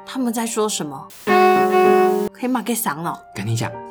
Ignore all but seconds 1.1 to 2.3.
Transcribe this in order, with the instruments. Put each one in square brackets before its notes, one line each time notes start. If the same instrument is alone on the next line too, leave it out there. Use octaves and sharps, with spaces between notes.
[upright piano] G#3 [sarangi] F#4
[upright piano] F#3
[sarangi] F#4
[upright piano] G#3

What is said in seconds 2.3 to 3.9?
可以马给嗓了。跟你讲，